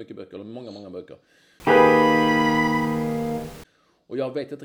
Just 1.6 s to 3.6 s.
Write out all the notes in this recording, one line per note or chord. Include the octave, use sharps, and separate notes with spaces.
D#3 A#3 G4 G#4 B4 B5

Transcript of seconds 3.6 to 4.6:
Och jag vet inte